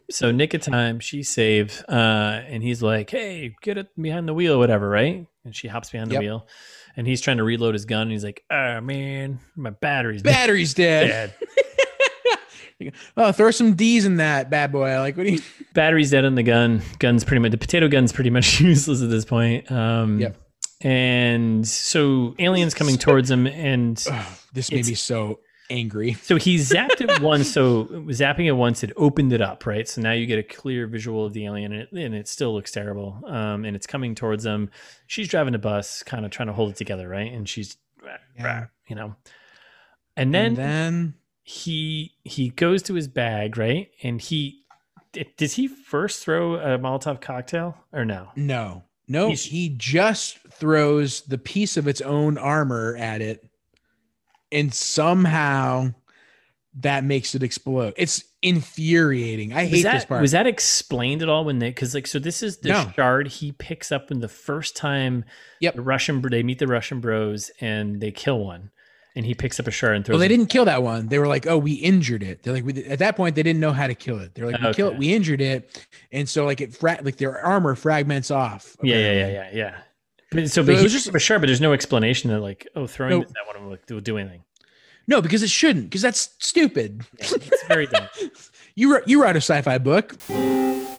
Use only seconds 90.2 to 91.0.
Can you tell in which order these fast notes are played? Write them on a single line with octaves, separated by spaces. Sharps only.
G4 G#4 C4